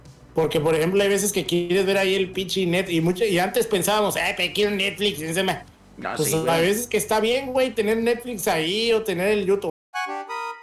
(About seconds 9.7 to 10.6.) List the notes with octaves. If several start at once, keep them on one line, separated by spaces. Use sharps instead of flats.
F#5 G#5 C#6 F#6
D4 G4
A#4 B5 D#6